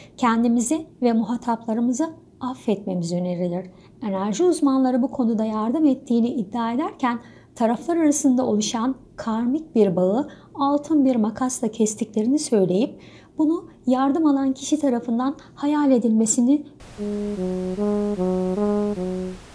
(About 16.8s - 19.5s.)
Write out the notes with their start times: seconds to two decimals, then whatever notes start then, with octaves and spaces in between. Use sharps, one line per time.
16.98 G#3
17.37 F#3
17.77 G#3
18.17 F#3
18.57 G#3
18.96 F#3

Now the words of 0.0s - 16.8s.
kendimizi ve muhataplarımızı affetmemiz önerilir. Enerji uzmanları bu konuda yardım ettiğini iddia ederken taraflar arasında oluşan karmik bir bağı altın bir makasla kestiklerini söyleyip bunu yardım alan kişi tarafından hayal edilmesini